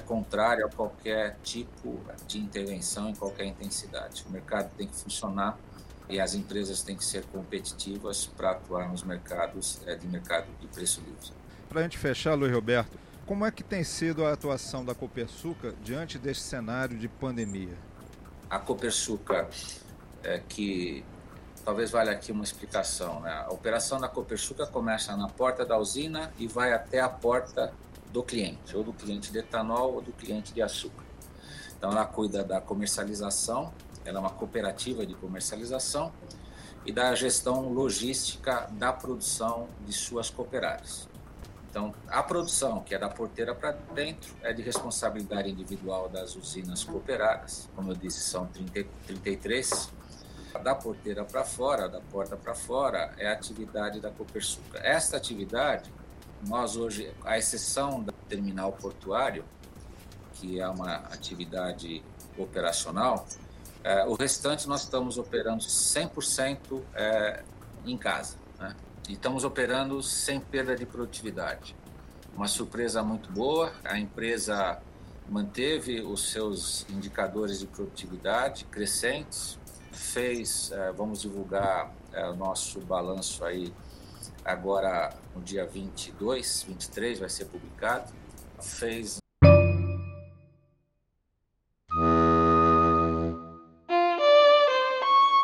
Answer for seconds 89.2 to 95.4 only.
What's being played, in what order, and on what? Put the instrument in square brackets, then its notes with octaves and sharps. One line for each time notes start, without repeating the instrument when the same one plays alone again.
[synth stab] F#2 C#3 E3 F3 D5 D#7
[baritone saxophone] E2 [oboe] D#6
[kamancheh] F4
D5
C5
C#6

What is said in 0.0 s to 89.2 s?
contrário a qualquer tipo de intervenção em qualquer intensidade. O mercado tem que funcionar e as empresas têm que ser competitivas para atuar nos mercados é, de mercado de preço livre. Para a gente fechar, Luiz Roberto, como é que tem sido a atuação da Copersuca diante desse cenário de pandemia? A Copersuca, é, que talvez valha aqui uma explicação. Né? A operação da Copersuca começa na porta da usina e vai até a porta do cliente, ou do cliente de etanol ou do cliente de açúcar. Então ela cuida da comercialização, ela é uma cooperativa de comercialização e da gestão logística da produção de suas cooperárias. Então, a produção, que é da porteira para dentro, é de responsabilidade individual das usinas cooperadas, como eu disse, são 30, 33. Da porteira para fora, da porta para fora, é a atividade da Copersuca. Esta atividade, nós hoje, à exceção do terminal portuário, que é uma atividade operacional, é, o restante nós estamos operando 100% é, em casa. Né? E estamos operando sem perda de produtividade. Uma surpresa muito boa, a empresa manteve os seus indicadores de produtividade crescentes, fez, é, vamos divulgar é, o nosso balanço aí agora no dia 22, 23 vai ser publicado, fez